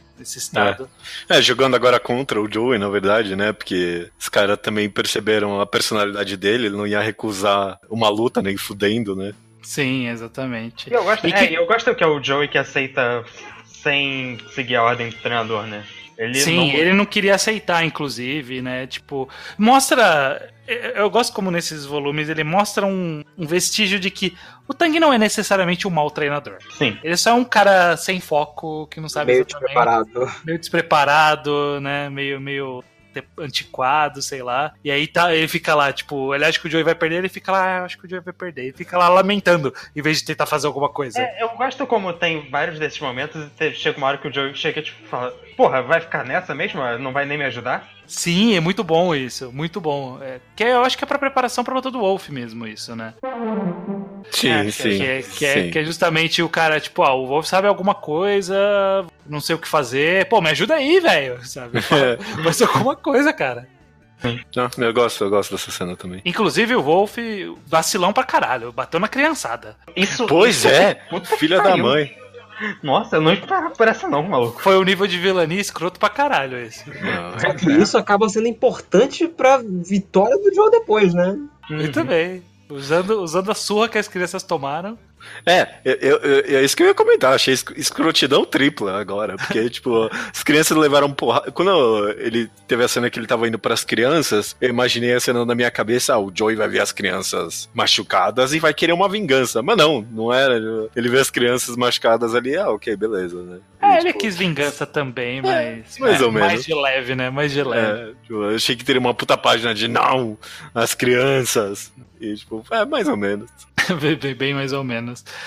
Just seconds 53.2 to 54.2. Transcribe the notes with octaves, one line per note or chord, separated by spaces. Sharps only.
C4
A#3
A3
G3
F3
G3